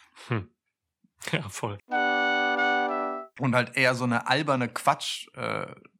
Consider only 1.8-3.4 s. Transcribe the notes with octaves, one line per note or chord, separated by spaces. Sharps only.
B3 D4 G4 F#5
F#5
E5